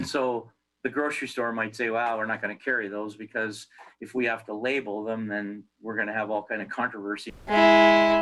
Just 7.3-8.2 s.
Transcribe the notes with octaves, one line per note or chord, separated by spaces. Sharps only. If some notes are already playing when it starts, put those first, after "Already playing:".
G#3 E4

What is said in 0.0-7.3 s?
And so the grocery store might say, "Wow, we're not going to carry those because if we have to label them, then we're going to have all kind of controversy